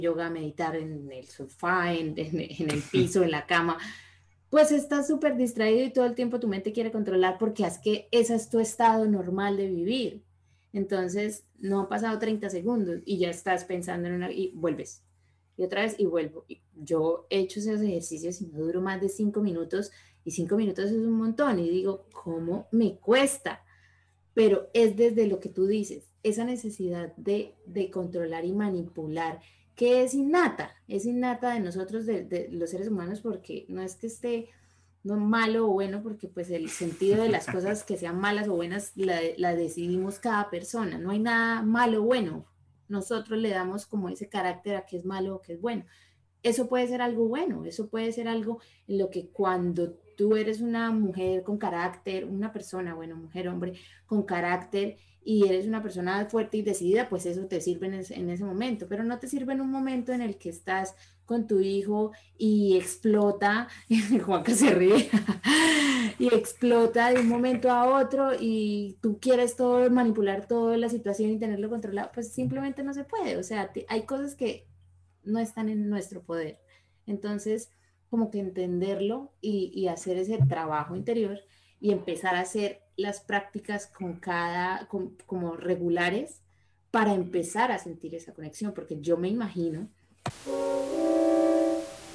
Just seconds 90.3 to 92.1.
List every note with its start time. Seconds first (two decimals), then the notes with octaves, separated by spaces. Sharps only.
90.46 C#4 G4 A#4 C5
90.88 D#4 E4 G4 C#5 D5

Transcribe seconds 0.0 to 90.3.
yoga, meditar en el sofá, en, el piso, en la cama, pues estás súper distraído y todo el tiempo tu mente quiere controlar porque es que ese es tu estado normal de vivir. Entonces no ha pasado 30 segundos y ya estás pensando en una y vuelves. Y otra vez y vuelvo. Yo he hecho esos ejercicios y no duro más de 5 minutos y 5 minutos es un montón y digo, ¿cómo me cuesta? Pero es desde lo que tú dices, esa necesidad de, controlar y manipular, que es innata, es innata de nosotros, de, los seres humanos, porque no es que esté malo o bueno, porque pues el sentido de las cosas que sean malas o buenas la, decidimos cada persona, no hay nada malo o bueno, nosotros le damos como ese carácter a que es malo o que es bueno. Eso puede ser algo bueno, eso puede ser algo en lo que cuando tú eres una mujer con carácter, una persona, bueno, mujer, hombre, con carácter y eres una persona fuerte y decidida, pues eso te sirve en, ese momento, pero no te sirve en un momento en el que estás con tu hijo y explota, Juanca se ríe, y explota de un momento a otro y tú quieres todo, manipular toda la situación y tenerlo controlado, pues simplemente no se puede, o sea, hay cosas que no están en nuestro poder. Entonces, como que entenderlo y, hacer ese trabajo interior y empezar a hacer las prácticas con cada, como regulares para empezar a sentir esa conexión, porque yo me imagino